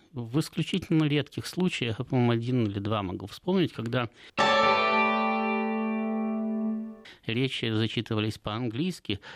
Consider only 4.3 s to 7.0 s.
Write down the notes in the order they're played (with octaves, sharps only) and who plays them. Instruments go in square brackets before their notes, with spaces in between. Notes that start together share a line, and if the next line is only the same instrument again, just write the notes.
[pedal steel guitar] A4 [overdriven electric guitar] C#5 [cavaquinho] D5 A5
[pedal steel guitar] A3 B4 [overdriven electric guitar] G4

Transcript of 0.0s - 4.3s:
В исключительно редких случаях, я, по-моему, один или два могу вспомнить, когда